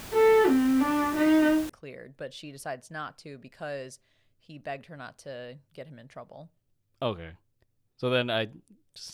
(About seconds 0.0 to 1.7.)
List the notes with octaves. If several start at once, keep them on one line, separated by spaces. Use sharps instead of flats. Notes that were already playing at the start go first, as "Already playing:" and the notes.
A4
C4
D4
D#4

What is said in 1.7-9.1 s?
cleared, but she decides not to because he begged her not to get him in trouble. Okay. So then I just